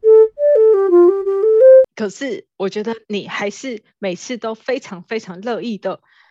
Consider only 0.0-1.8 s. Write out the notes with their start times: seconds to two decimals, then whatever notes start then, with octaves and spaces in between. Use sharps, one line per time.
0.04 A4
0.38 D5
0.56 A4
0.74 G4
0.90 F4
1.08 G4
1.25 G4
1.43 A4
1.61 C5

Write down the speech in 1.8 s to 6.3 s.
可是我觉得你还是每次都非常非常乐意的